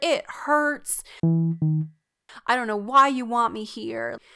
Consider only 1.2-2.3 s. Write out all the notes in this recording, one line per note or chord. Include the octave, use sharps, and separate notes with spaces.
E3
D#3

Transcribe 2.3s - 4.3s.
I don't know why you want me here.